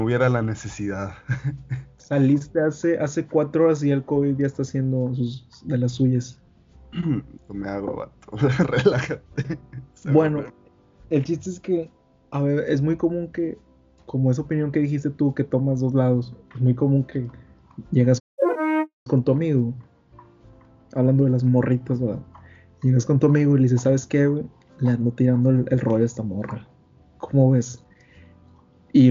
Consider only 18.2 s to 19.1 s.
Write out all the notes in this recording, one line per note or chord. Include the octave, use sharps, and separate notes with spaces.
C#5
F4
B4
D#4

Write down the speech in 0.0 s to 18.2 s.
hubiera la necesidad. saliste hace, hace cuatro horas y el COVID ya está haciendo sus, de las suyas. me hago, vato. Relájate. bueno, el chiste es que, a ver, es muy común que, como esa opinión que dijiste tú, que tomas dos lados, es muy común que llegas